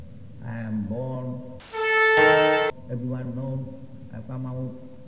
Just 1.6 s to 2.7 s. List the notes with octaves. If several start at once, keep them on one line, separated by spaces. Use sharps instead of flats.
A4
D#3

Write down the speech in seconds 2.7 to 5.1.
everyone knows, I come out